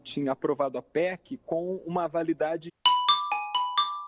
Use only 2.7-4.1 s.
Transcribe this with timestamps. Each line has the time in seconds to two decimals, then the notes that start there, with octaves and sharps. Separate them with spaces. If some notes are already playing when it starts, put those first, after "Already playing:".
2.86 B5
3.09 D6
3.32 G#5
3.55 B5
3.78 D6